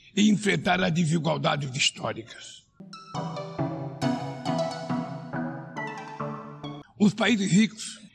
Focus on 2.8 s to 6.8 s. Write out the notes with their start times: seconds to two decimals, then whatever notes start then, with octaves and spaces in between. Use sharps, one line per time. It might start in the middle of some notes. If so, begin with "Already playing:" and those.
Already playing: E3 G3
2.93 E6
3.14 C#3 E3 G3 F#5
3.36 D5
3.58 C#3 E3 G3
4.02 C#3 E3 B3 F#5
4.45 C#3 E3 B3 F#5
4.59 E5
4.71 F#5
4.90 C#3 E3 B3
5.33 C#3 E3 B3
5.76 D3 A3 B5
5.87 A5
5.98 G5
6.08 A5
6.20 D3 A3
6.64 D3 C#6